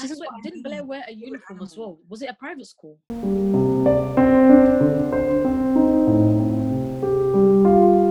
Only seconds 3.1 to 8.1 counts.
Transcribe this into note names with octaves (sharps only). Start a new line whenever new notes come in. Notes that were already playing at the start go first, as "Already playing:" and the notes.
Already playing: A#3
G3
C3
D5
C4
D4
D3
C5
C4
D#4
A2
C4
C3
G4
G3
F4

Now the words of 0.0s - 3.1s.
I swear, I didn't. Blair wear a uniform as well? Was it a private school?